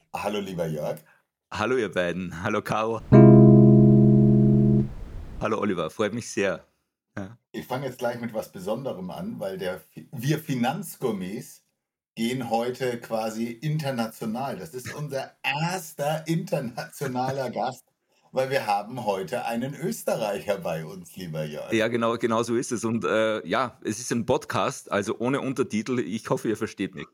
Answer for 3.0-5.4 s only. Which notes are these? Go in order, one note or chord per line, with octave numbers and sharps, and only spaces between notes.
C3 G#3 E4 F4